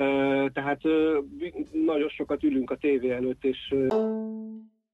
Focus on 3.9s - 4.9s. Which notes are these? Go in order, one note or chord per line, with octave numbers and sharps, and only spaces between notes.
A3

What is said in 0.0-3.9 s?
Tehát nagyon sokat ülünk a tévé előtt, és